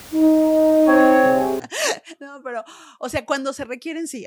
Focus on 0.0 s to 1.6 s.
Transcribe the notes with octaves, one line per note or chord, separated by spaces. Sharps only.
D#4
C4 C#5
C3 G3 G#4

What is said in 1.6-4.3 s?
no, pero, o sea, cuando se requieren, sí.